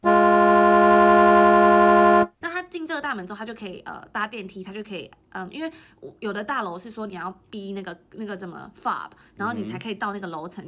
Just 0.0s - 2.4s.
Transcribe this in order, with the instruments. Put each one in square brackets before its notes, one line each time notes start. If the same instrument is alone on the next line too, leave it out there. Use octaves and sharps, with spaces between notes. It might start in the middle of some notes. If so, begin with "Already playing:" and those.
[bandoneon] G#3 F4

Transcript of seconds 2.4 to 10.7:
那他进这个大门之后，他就可以呃搭电梯，他就可以嗯、呃，因为 有的大楼是说你要逼那个那个怎么 fob，然后你才可以到那个楼层、嗯。